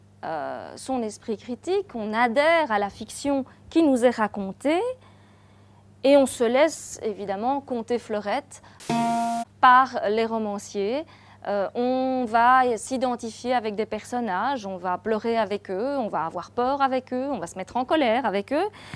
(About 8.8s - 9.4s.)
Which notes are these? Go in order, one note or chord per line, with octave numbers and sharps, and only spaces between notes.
A#3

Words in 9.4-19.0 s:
par les romanciers euh, on va s'identifier avec des personnages, on va pleurer avec eux, on va avoir peur avec eux, on va se mettre en colère avec eux.